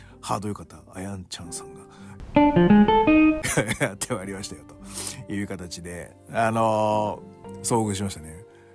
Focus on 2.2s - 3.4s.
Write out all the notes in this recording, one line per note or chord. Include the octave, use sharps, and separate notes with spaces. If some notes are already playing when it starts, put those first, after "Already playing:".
D4
F3
G#3
A4
D#4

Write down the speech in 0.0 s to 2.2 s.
ハードよ方、あやんちゃんさんが